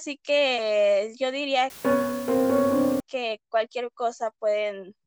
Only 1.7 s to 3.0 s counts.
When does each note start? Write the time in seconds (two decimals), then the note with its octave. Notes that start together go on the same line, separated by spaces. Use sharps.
1.85 B3 C#4
2.28 A#3 C4
2.49 B3 C#4
2.70 C4 D4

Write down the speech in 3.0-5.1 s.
que cualquier cosa pueden